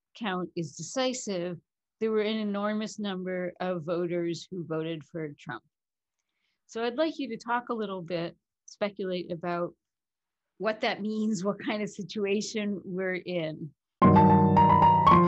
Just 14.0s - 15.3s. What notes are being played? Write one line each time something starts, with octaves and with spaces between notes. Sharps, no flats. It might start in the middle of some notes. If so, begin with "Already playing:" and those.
G2 D#3 F#3 C6
A5
A5
A#5
B5
A#5
C#6
F3 C6